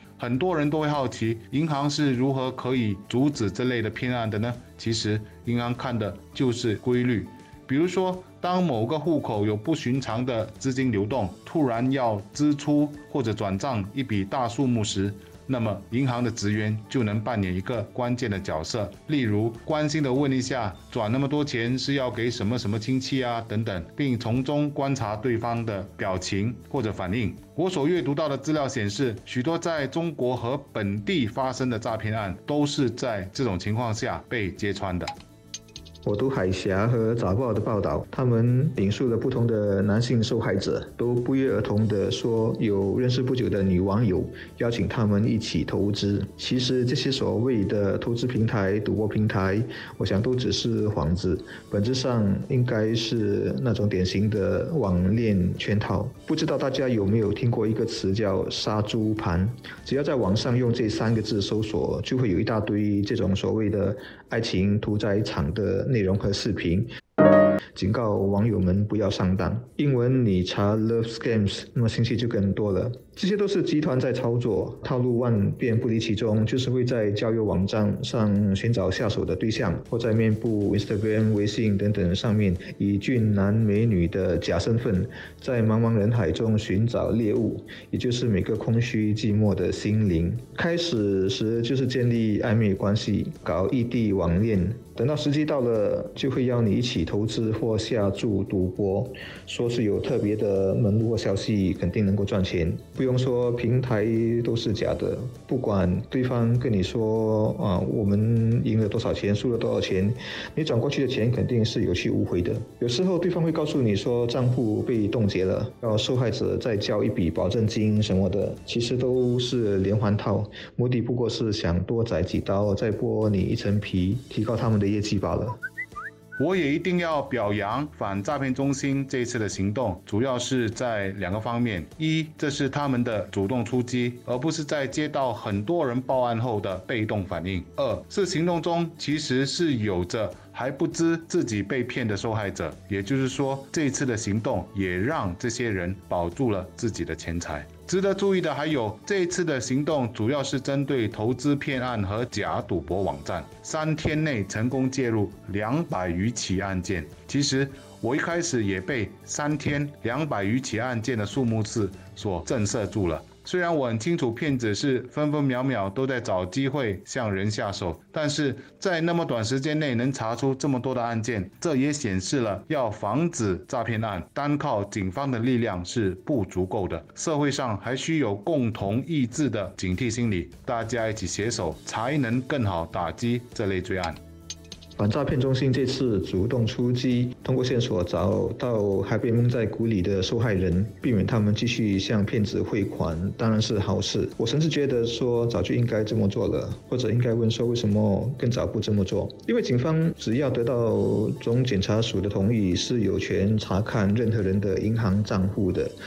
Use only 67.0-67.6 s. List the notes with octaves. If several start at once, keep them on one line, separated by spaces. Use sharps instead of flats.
G2 D#3 D#5
C#5
D#5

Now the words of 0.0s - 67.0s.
很多人都会好奇，银行是如何可以阻止这类的骗案的呢？其实，银行看的就是规律。比如说，当某个户口有不寻常的资金流动，突然要支出或者转账一笔大数目时，那么，银行的职员就能扮演一个关键的角色，例如关心的问一下，转那么多钱是要给什么什么亲戚啊等等，并从中观察对方的表情或者反应。我所阅读到的资料显示，许多在中国和本地发生的诈骗案，都是在这种情况下被揭穿的。我读海峡和早报的报道，他们引述了不同的男性受害者，都不约而同地说有认识不久的女网友邀请他们一起投资。其实这些所谓的投资平台、赌博平台，我想都只是幌子，本质上应该是那种典型的网恋圈套。不知道大家有没有听过一个词叫“杀猪盘”？只要在网上用这三个字搜索，就会有一大堆这种所谓的爱情屠宰场的。内容和视频，